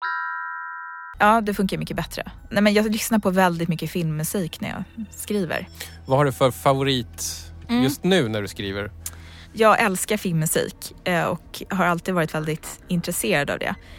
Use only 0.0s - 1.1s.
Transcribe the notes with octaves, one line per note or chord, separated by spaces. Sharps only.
B5 E6 F6 G6 G#6 A#6